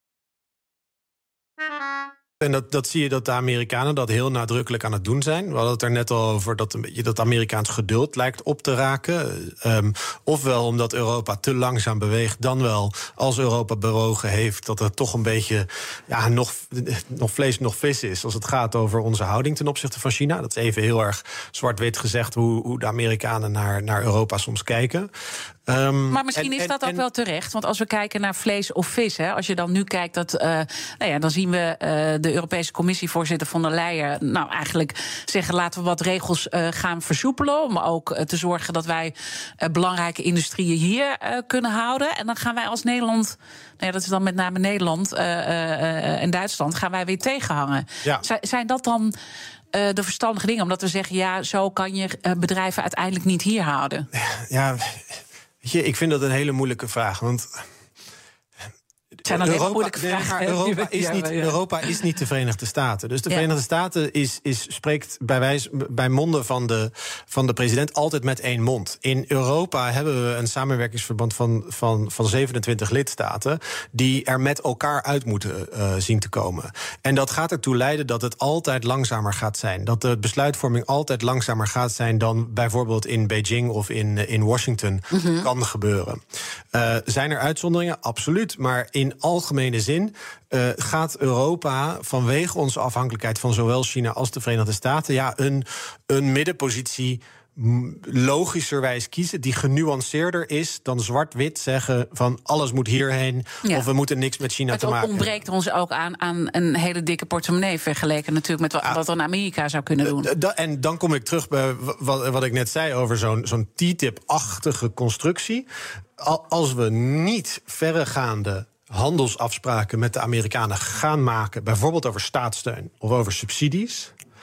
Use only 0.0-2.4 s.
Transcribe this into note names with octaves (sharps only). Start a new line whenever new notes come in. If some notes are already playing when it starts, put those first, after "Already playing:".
D#4
D4
C#4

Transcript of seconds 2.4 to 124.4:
En dat, dat zie je dat de Amerikanen dat heel nadrukkelijk aan het doen zijn. We hadden het er net al over dat een beetje dat Amerikaans geduld lijkt op te raken. Ehm, ofwel omdat Europa te langzaam beweegt, dan wel als Europa bewogen heeft dat het toch een beetje ja, nog, nog vlees, nog vis is. Als het gaat over onze houding ten opzichte van China. Dat is even heel erg zwart-wit gezegd hoe, hoe de Amerikanen naar, naar Europa soms kijken. Ehm, Maar misschien en- is en- dat ook en- wel terecht. Want als we kijken naar vlees of vis, hè, als je dan nu kijkt dat. eh, nou ja, dan zien we eh, de Europese Commissievoorzitter von der Leyen. Nou, eigenlijk zeggen laten we wat regels eh, gaan versoepelen. Om ook te zorgen dat wij belangrijke industrieën hier kunnen houden. En dan gaan wij als Nederland. Nou ja, dat is dan met name Nederland en Duitsland. gaan wij weer tegenhangen. Ja. Zijn dat dan. Eh, de verstandige dingen, omdat we zeggen, ja, zo kan je eh, bedrijven uiteindelijk niet hier houden. Ja, weet je, ik vind dat een hele moeilijke vraag. Want zijn moeilijke nee, vragen. Europa, is niet. Europa is niet de Verenigde Staten. Dus de Ja. Verenigde Staten is, is, spreekt bij, wijs, bij monden van de, van de president altijd met één mond. In Europa hebben we een samenwerkingsverband van, van, van 27 lidstaten. die er met elkaar uit moeten eh, zien te komen. En dat gaat ertoe leiden dat het altijd langzamer gaat zijn. Dat de besluitvorming altijd langzamer gaat zijn dan bijvoorbeeld in Beijing of in, in Washington kan gebeuren. Eh, zijn er uitzonderingen? Absoluut. Maar in algemene zin eh, gaat Europa vanwege onze afhankelijkheid van zowel China als de Verenigde Staten ja, een, een middenpositie logischerwijs kiezen die genuanceerder is dan zwart-wit zeggen van alles moet hierheen Ja. of we moeten niks met China Het te maken ontbreekt ons ook aan, aan een hele dikke portemonnee vergeleken natuurlijk met wat, wat dan Amerika zou kunnen doen. Eh, da- en dan kom ik terug bij wa- wat, wat ik net zei over zo'n zo'n TTIP-achtige constructie. Al- Als we niet verregaande handelsafspraken met de Amerikanen gaan maken, bijvoorbeeld over staatssteun of over subsidies,